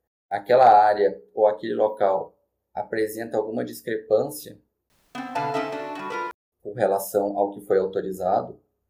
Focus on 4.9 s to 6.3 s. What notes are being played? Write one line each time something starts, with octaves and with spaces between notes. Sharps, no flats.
B3 C4
B2 D3 B4 D5 F5 A5
C4 C#4 D#4 A4 E5
D4 F#4
G3 F#4
F4 A#4 B4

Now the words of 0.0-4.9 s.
aquela área ou aquele local apresenta alguma discrepância